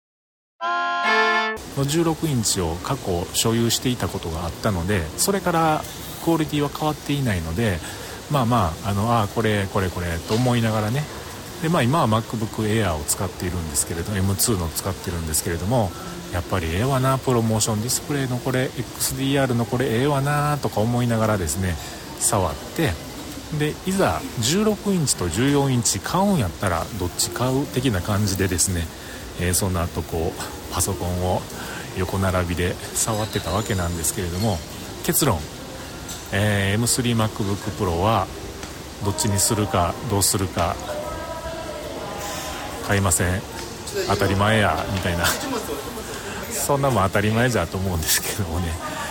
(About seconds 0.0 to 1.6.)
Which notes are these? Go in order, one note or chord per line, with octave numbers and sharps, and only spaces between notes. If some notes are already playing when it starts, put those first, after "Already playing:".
F5 G#5 C6
A3 A4